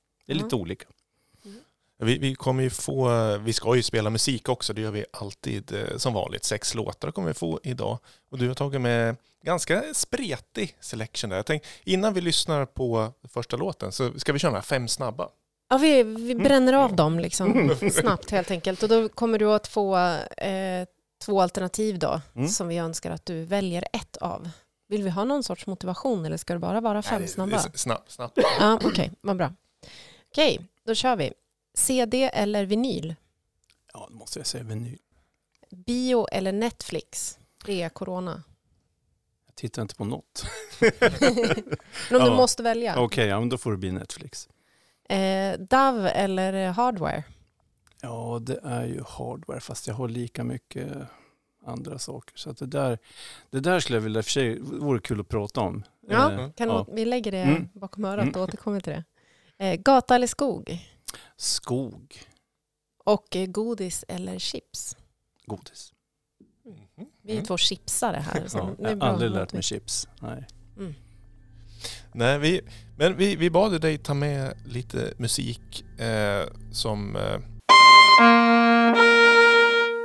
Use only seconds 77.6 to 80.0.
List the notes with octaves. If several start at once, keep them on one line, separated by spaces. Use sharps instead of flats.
C6
A#3
A#4